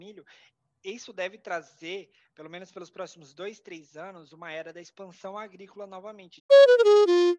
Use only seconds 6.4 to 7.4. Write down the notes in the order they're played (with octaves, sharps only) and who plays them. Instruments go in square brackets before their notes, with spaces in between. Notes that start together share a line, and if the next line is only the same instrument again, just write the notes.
[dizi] C#5
B4
A#4
G#4
F4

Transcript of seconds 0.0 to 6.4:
milho, isso deve trazer, pelo menos pelos próximos dois, três anos, uma era da expansão agrícola novamente.